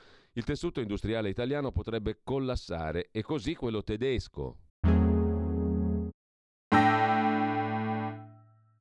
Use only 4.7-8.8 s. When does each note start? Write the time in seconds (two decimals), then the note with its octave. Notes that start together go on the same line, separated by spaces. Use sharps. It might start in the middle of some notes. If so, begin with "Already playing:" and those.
4.84 E2 D#3 F#3 A3 C4 G#4
6.72 A2 D4 G5 E6 A#6